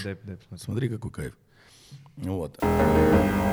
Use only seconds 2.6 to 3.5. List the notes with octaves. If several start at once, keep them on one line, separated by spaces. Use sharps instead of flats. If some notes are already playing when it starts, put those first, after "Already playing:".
E1
D#2
D#3
G1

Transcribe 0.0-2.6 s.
Дай- дай посмотреть. Смотри, какой кайф. Вот.